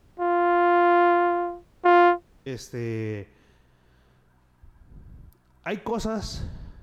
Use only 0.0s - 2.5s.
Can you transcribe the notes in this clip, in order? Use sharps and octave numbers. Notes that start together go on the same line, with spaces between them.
F4
F4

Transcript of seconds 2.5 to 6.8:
Este. Hay cosas